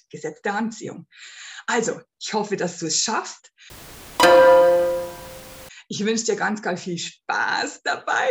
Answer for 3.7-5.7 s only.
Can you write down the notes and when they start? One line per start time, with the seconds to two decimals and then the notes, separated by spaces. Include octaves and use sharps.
4.20 F3 B5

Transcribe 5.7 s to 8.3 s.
Ich wünsche dir ganz, ganz viel Spaß dabei.